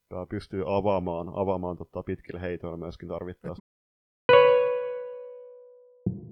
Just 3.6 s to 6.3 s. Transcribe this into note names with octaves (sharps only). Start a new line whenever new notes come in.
B4 C#5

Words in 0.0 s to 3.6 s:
pystyy avaamaan, avaamaan tota, pitkillä heitoilla myöskin tarvittaessa.